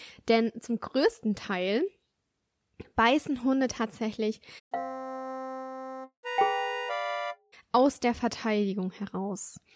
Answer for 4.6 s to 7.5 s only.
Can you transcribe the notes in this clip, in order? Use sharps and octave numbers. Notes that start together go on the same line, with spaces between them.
C4 F5
B4 A#5
G#4 G5
D5 F5 B5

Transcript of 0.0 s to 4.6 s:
Denn zum größten Teil beißen Hunde tatsächlich